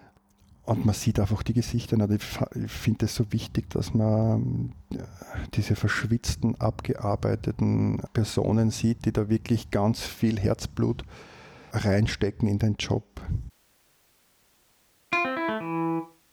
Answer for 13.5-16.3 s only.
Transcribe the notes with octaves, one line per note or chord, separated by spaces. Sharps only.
F4
C4
E4
A3
E3